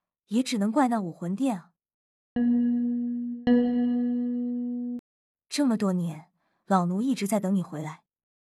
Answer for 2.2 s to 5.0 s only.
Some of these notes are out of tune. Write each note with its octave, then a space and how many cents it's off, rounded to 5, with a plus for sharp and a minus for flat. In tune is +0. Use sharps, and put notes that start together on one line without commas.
B3 -45
B3 -25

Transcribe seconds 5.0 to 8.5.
这么多年，老奴一直在等你回来，